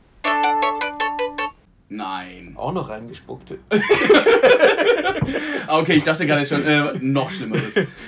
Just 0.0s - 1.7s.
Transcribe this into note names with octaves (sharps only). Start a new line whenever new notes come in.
D4 A4 C#5 E5
D5 F#5
C#5 E5
B4 D5
A4 C#5
B4
A4 C#5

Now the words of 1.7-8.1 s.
Nein. auch noch reingespuckt. Okay, ich dachte gerade schon, äh, noch Schlimmeres.